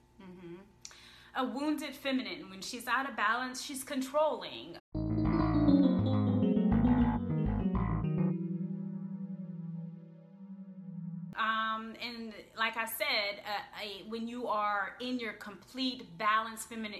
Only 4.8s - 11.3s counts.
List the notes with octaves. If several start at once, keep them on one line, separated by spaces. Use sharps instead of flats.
A1 D#4
A2
D#4
A1
E4
A1 D#4
A2 D4
F#3 C#4
A#3 C4
G#2
C4
G#2
F#3 B3
F#3 G#3
F#3 A3
G#1 A#3
G#1 B3
G#1 A#3
F#2
D#3
G#3
G#1
F#3 G3
A1
D#3
D#3 F#3
E3 F#3